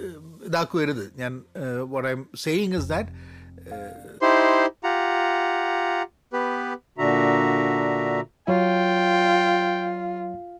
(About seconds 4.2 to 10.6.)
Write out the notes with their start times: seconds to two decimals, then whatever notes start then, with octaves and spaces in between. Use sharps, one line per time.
4.21 D#4 E4 G4 C5 C6
4.84 F4 G4 F#5 A#5
6.33 B3 G4 B4
6.98 A#2 D3 D4 F#4 E5 A#5
8.48 F#3 F4 C#5 G5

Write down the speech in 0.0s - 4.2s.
ഇതാക്കുവരുത് ഞാൻ what I am saying is that